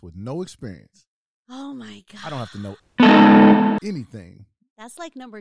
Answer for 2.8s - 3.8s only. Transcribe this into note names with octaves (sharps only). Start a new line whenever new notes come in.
G#3 B3 D#4 A4